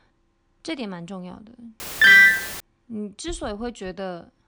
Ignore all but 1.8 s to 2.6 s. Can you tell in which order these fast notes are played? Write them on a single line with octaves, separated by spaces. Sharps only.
A6 G6 B6